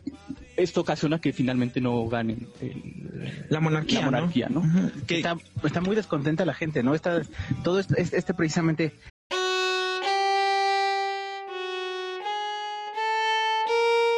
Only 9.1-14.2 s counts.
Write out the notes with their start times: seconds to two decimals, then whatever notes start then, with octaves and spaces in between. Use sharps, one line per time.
9.31 F#4
10.03 G4
11.50 F#4
12.22 G#4
12.95 A4
13.67 A#4